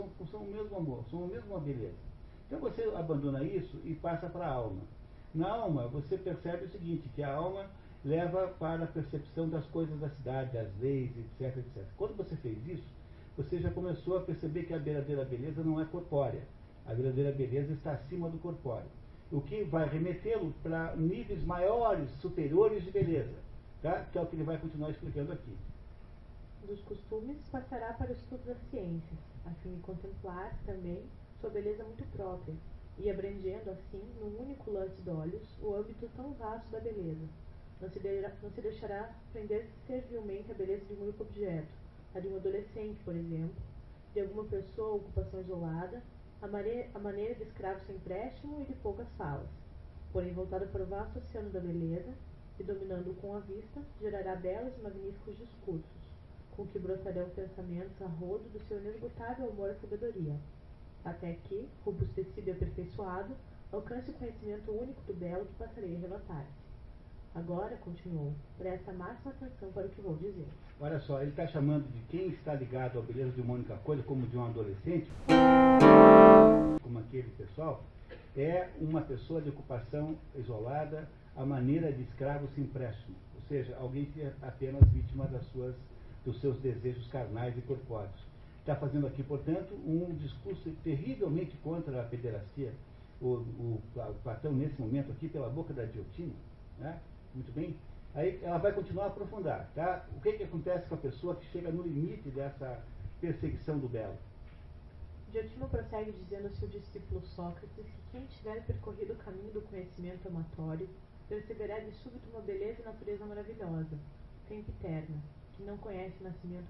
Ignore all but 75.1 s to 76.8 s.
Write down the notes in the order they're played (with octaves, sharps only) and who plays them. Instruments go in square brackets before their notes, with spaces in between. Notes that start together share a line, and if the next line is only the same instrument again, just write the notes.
[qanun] E3 A#4 G5 [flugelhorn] C4
[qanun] D#3 C4 C#4 [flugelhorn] G3 [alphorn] A3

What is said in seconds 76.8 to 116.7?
como aquele pessoal, é uma pessoa de ocupação isolada, a maneira de escravo sem empréstimo. Ou seja, alguém que é apenas vítima das suas, dos seus desejos carnais e corpóreos está fazendo aqui, portanto, um discurso terrivelmente contra a pederastia. O, o, o Platão, nesse momento aqui, pela boca da Diotima, né? muito bem, aí ela vai continuar a aprofundar. Tá? O que, que acontece com a pessoa que chega no limite dessa perseguição do belo? Diotimo prossegue dizendo ao seu discípulo Sócrates que quem tiver percorrido o caminho do conhecimento amatório perceberá de súbito uma beleza e natureza maravilhosa, sempre eterna, que não conhece nascimento